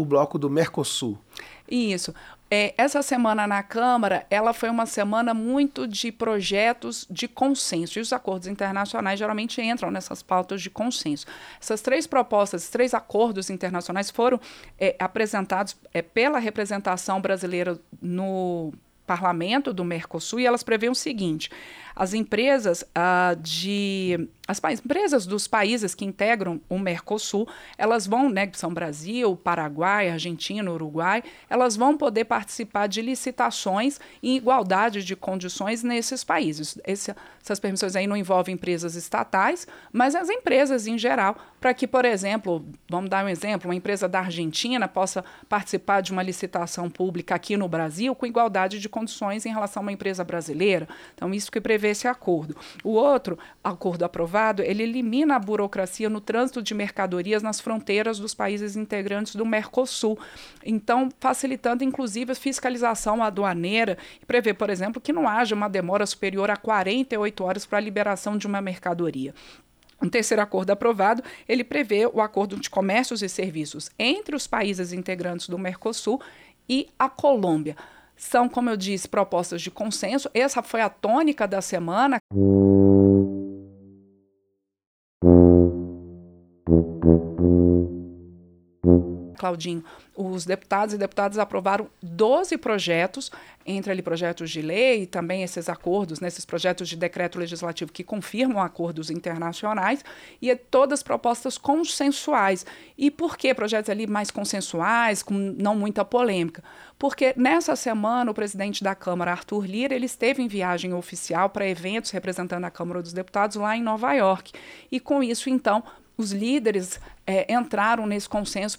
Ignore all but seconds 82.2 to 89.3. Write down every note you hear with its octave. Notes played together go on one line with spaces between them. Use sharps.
G2
F2
E2
E2
F2
F2